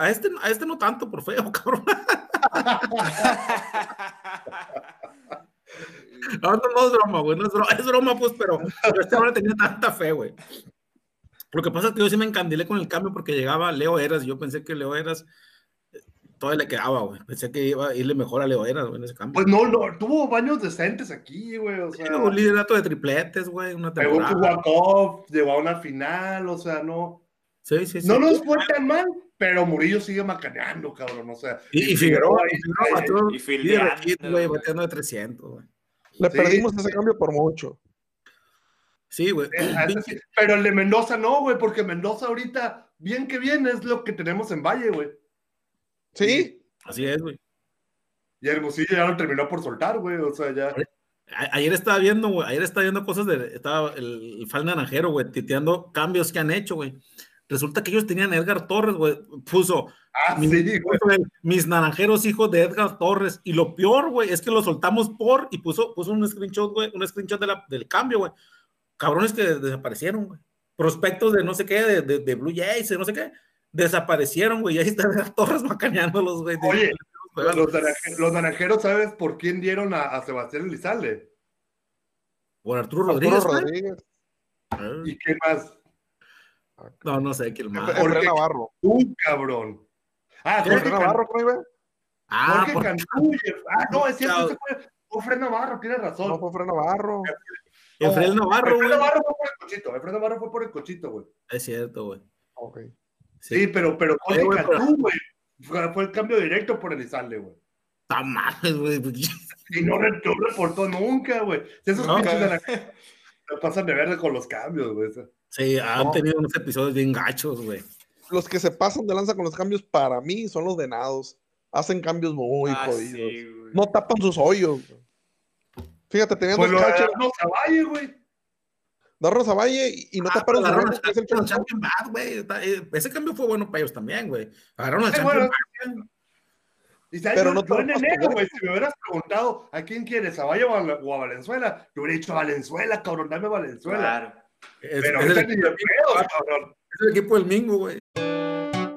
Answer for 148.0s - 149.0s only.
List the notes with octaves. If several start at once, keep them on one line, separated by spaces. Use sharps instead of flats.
E3 D4
F#3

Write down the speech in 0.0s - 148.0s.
A este, a este no tanto, por feo, cabrón. no, no, es broma, güey. No es broma, es broma, pues, pero, pero este no le tenía tanta fe, güey. Lo que pasa es que yo sí me encandilé con el cambio porque llegaba Leo Eras y yo pensé que Leo Eras todavía le quedaba, güey. Pensé que iba a irle mejor a Leo Eras, güey, en ese cambio. Pues no, no, tuvo baños decentes aquí, güey, o sea. un liderato de tripletes, güey, una temporada. Llegó llegó a una final, o sea, no. Sí, sí, sí. No nos fue tan mal, pero Murillo sigue macaneando, cabrón, o sea. Y, Figueroa, y Figueroa, y Figueroa, güey, bateando de 300, güey. Le perdimos ese cambio por mucho. Sí, güey. Eh, pero el de Mendoza no, güey, porque Mendoza ahorita, bien que bien, es lo que tenemos en Valle, güey. Sí. Así es, güey. Y Hermosillo ya lo terminó por soltar, güey, o sea, ya. Ayer estaba viendo, güey, ayer estaba viendo cosas de, estaba el, el Fal Naranjero, güey, titeando cambios que han hecho, güey. Resulta que ellos tenían a Edgar Torres, güey, puso ah, mis, naranjeros hijos de Edgar Torres. Y lo peor, güey, es que lo soltamos por y puso, puso un screenshot, güey, un screenshot de la, del cambio, güey cabrones que desaparecieron, güey. Prospectos de no sé qué, de, de, Blue Jays, de no sé qué, desaparecieron, güey. Ahí están las torres macaneándolos, güey. Oye, los, naranjeros, ¿sabes por quién dieron a, Sebastián Elizalde? Por Arturo Rodríguez. Ah. ¿Y qué más? No, no sé quién más. Jorge Navarro. Un cabrón. Ah, Jorge Navarro, ¿cómo iba? Ah, Jorge Cantú. Ah, no, es cierto, fue Fred Navarro, tienes razón. No, fue Fred Navarro. Efraín Navarro, güey. Navarro fue por el cochito. Efraín Navarro fue por el cochito, güey. Es cierto, güey. Ok. Sí, pero, pero Cantú, güey. Fue, el cambio directo por Elizalde, güey. Está mal, güey. Y no, reportó nunca, güey. Esos no, pinches de la... pasan de verde con los cambios, güey. Sí, han tenido unos episodios bien gachos, güey. Los que se pasan de lanza con los cambios, para mí, son los venados. Hacen cambios muy ah, jodidos. Sí, no tapan sus hoyos. Güey. Fíjate, tenían pues dos catchers. Valle, güey. Dos Rosavalle y, y no ah, taparon su hoyos. El Champion Bad, güey. Eh, ese cambio fue bueno para ellos también, güey. Agarraron al Champion Bad. Y pero no en enero, güey. Si me hubieras preguntado a quién quieres, a Valle o a, Valenzuela, te hubiera dicho a Valenzuela, cabrón, dame Valenzuela. Claro. Es, pero es, el, equipo, cabrón. es el equipo del Mingo, güey.